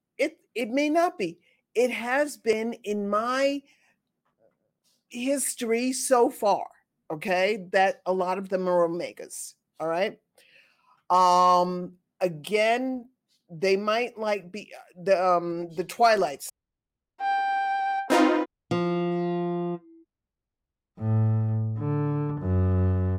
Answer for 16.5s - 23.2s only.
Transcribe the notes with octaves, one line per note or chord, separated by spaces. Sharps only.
G5
C4 D#4 F4 B4
F3
A2
D3
F#2